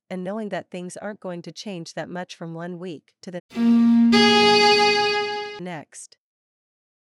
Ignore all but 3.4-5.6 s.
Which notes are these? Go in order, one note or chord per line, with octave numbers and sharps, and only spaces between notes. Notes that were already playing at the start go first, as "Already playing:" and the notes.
A#3
G#4